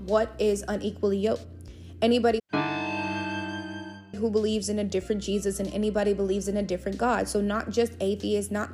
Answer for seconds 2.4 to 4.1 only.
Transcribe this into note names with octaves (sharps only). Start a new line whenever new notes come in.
G2 D3 D#4 E4 G#5 A5 G6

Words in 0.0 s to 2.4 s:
what is unequally yoked? Anybody